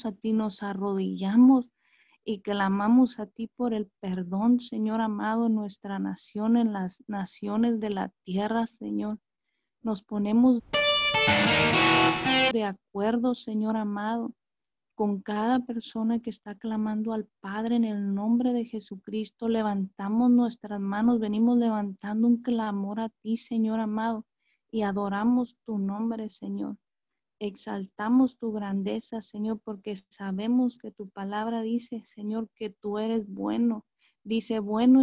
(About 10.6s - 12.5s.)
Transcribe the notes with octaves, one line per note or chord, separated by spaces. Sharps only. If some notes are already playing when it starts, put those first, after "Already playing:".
D5
A4
G#2 D4
A#3 D#4
E3 F#4
C4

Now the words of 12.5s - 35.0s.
de acuerdo, Señor amado, con cada persona que está clamando al Padre en el nombre de Jesucristo. Levantamos nuestras manos, venimos levantando un clamor a ti, Señor amado, y adoramos tu nombre, Señor. Exaltamos tu grandeza, Señor, porque sabemos que tu palabra dice, Señor, que tú eres bueno. Dice, bueno